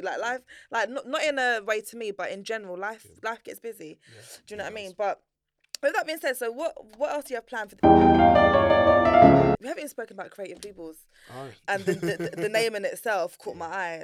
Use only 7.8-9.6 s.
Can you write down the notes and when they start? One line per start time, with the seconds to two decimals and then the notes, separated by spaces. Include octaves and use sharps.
7.83 E2 E3 G3 G5
8.01 G5
8.15 G5
8.19 F5
8.35 D5
8.53 C#5
8.70 D5
8.87 D5
9.05 E5
9.14 F5
9.22 C#2 C#3 F3 A3 E5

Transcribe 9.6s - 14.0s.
We haven't even spoken about creative labels, Oh. and the, the, the name in itself caught my eye.